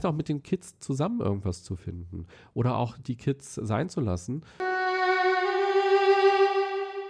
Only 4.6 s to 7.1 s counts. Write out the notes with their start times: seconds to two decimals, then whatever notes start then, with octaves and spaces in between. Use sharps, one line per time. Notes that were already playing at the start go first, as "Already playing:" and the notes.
Already playing: F#4
5.45 G4